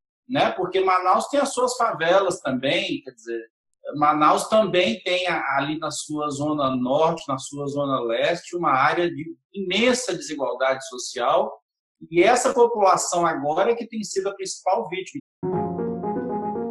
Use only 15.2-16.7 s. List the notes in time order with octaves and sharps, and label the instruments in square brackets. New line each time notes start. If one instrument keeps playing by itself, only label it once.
[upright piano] F#3
F3 G#3
F#2
A#3
G#3
B3
G#3
G#3
A#3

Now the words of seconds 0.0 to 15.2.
né? Porque Manaus tem as suas favelas também, quer dizer, Manaus também tem ali na sua zona norte, na sua zona leste, uma área de imensa desigualdade social. E essa população agora é que tem sido a principal vítima.